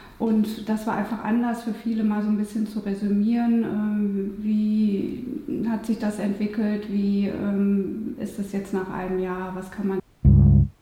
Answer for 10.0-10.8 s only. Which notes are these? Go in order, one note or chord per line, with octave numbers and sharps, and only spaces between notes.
C#2 G2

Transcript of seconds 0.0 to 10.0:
und das war einfach anders für viele mal so ein bisschen zu resümieren, ähm, wie hat sich das entwickelt, wie ähm, ist es jetzt nach einem Jahr, was kann man